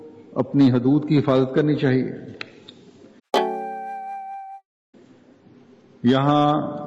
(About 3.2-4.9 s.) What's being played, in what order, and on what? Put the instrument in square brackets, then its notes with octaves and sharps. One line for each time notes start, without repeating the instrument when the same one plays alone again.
[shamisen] F#3 A3 C#4 [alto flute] G5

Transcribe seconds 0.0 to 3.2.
اپنی حدود کی حفاظت کرنی چاہیے۔